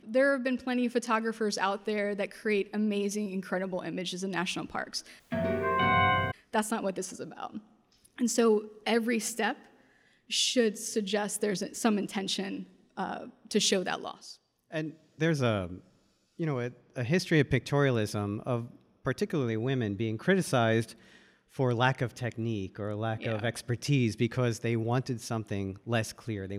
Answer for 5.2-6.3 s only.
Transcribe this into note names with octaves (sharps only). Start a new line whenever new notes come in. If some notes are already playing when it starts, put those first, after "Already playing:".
F#2 F3 F#3 A#3 E5
F#4 G4 A#4
C5
A#1 G2 C3 E3 A#3 F5 F#5